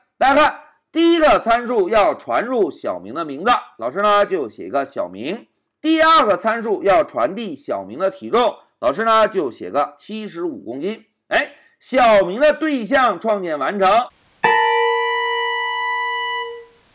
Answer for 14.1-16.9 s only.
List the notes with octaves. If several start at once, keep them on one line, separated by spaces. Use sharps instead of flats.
A#4 A5 B5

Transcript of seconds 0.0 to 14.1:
大家看，第一个参数要传入小明的名字，老师呢就写一个小明。第二个参数要传递小明的体重。老师呢就写个七十五公斤，哎，小明的对象创建完成，